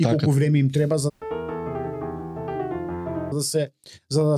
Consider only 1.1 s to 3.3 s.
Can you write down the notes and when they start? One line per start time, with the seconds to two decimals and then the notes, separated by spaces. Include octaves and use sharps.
1.22 A4
1.31 E2 A#4
1.49 E2 A4
1.66 C3 G#4
1.75 G4
1.84 D#3 A4
1.93 G#4
2.01 E2 G4
2.19 E2
2.36 C3 A4
2.48 G4
2.54 D#3
2.60 F#4
2.71 F2 F4
2.89 F2
3.06 C3 E4
3.15 D#4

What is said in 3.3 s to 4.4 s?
да се за да